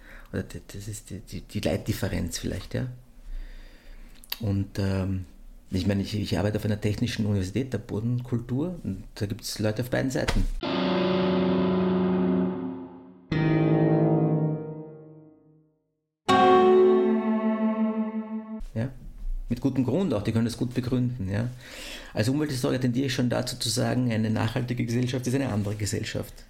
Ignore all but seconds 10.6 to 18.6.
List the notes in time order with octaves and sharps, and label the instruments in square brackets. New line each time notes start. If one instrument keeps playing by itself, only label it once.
[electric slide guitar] F#3 C4 D4 F4
[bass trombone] A1 [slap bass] D#3
[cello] A3 [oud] C4 F#4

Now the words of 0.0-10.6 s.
oder das ist die, die, Leitdifferenz vielleicht, ja. Und ähm, ich meine, ich, ich, arbeite auf einer technischen Universität der Bodenkultur und da gibt es Leute auf beiden Seiten.